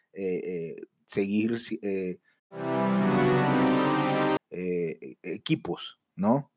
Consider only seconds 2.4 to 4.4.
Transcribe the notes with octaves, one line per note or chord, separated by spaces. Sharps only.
C3 E3 G3
C#3 F#3 B3 D4 F#4
D3 G3 C4 D#4 G4